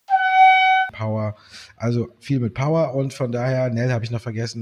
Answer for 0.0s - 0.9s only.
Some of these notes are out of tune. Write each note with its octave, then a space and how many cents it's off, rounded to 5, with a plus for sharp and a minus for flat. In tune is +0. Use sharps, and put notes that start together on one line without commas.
F#5 +35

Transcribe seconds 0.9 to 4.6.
Power, also viel mit Power und von daher, Nell habe ich noch vergessen,